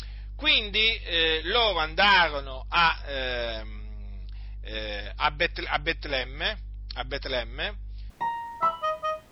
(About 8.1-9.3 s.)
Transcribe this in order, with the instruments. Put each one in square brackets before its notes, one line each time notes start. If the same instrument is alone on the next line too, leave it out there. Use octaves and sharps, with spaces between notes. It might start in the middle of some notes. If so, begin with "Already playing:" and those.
[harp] A#5
[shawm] E5 [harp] B5
[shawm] D#5
D#5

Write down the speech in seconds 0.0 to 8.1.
Quindi eh, loro andarono a, ehm, eh, a, Betle- a Betlemme, a Betlemme